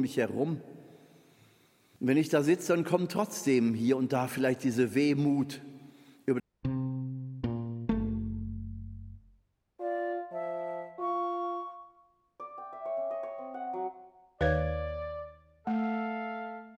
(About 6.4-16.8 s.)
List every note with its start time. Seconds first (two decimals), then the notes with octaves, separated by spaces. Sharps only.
6.65 C3
7.44 A#2
7.89 F#1 A3
9.81 F4 D5
10.33 F3 E5
10.99 F4 C#6
12.40 D5
12.58 G5
12.73 E5
12.85 C#5
12.97 C#4
13.11 D#5
13.23 C#5
13.38 C4
13.54 F#5
13.73 F#3
14.41 D#2 B4 C#5 D5 F5 G#6
15.67 A3 A4 E5 F5